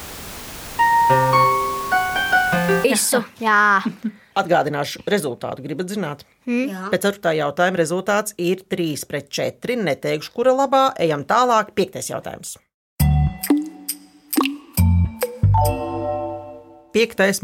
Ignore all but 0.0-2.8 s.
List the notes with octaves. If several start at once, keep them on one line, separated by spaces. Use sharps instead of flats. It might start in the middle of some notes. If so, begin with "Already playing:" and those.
A#5
C3
C#6
F#5
G5
F#5
F3
G4